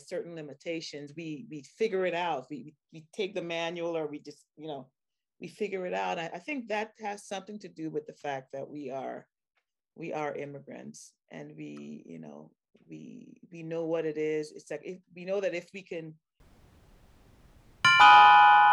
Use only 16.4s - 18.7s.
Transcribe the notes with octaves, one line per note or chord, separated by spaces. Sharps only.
C6 F6 A6 D7 F#7
G#5 B5 D#6 F#6 D#7 G7